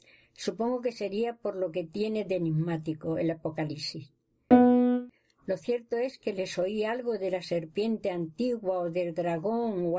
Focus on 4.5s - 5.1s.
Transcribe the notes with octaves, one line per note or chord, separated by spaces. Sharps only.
B3